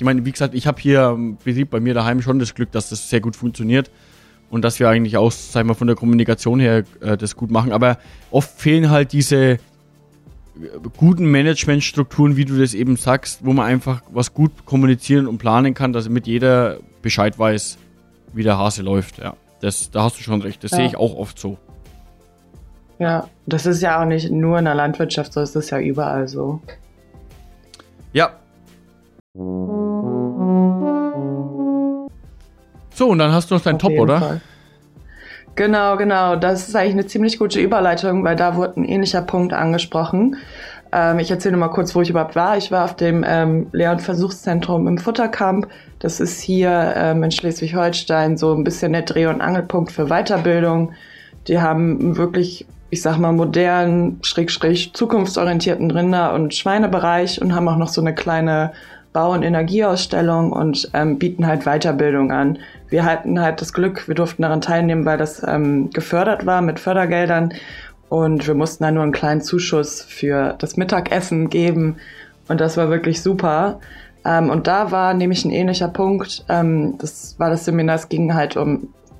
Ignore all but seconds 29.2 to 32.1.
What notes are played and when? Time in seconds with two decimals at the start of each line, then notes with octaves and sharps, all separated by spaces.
29.36 F#2
29.67 G#3
30.02 B2
30.36 F#3
30.81 D4
31.14 C#3
31.54 C#4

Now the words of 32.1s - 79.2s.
So, und dann hast du noch deinen Auf Top, oder? Fall. Genau, genau. Das ist eigentlich eine ziemlich gute Überleitung, weil da wurde ein ähnlicher Punkt angesprochen. Ähm, ich erzähle mal kurz, wo ich überhaupt war. Ich war auf dem ähm, Lehr- und Versuchszentrum im Futterkamp. Das ist hier ähm, in Schleswig-Holstein so ein bisschen der Dreh- und Angelpunkt für Weiterbildung. Die haben wirklich, ich sag mal, modernen, schräg, schräg zukunftsorientierten Rinder- und Schweinebereich und haben auch noch so eine kleine Bau- und Energieausstellung und ähm, bieten halt Weiterbildung an. Wir hatten halt das Glück, wir durften daran teilnehmen, weil das ähm, gefördert war mit Fördergeldern und wir mussten da nur einen kleinen Zuschuss für das Mittagessen geben und das war wirklich super. Ähm, und da war nämlich ein ähnlicher Punkt. Ähm, das war das Seminar, es ging halt um